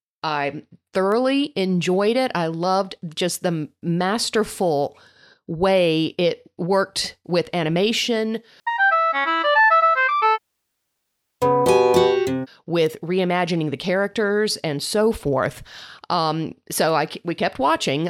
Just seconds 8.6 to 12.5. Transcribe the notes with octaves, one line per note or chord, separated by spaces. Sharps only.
A#5
G5
E5
C#4
E4
D5
A5
E5
E5
C5
D6
A4
C#3 B3
B2 G4 G#5
F#4 G4
C3